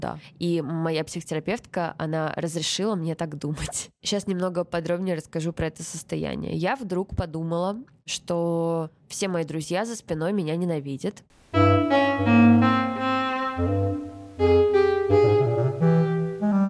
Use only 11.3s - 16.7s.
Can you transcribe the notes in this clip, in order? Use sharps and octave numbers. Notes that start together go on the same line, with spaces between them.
G2 E4
C#4
G2
G#2 A#3
C4
C4
F2
G2
F2 G#4
G4
G2 G#4
A#2
G#2
C3
A#2
A#2
C3
E3 G4
G#3
G3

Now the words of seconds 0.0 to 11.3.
да. И моя психотерапевтка, она разрешила мне так думать. Сейчас немного подробнее расскажу про это состояние. Я вдруг подумала, что все мои друзья за спиной меня ненавидят.